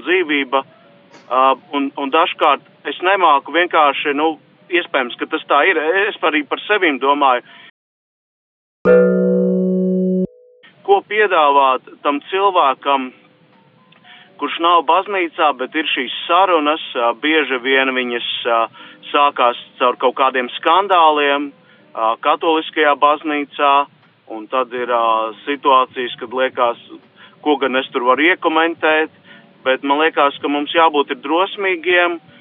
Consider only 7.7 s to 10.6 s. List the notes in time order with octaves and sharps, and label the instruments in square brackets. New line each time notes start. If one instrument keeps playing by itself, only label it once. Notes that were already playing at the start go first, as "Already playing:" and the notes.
[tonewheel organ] F#3 [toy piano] A4 B4 D#5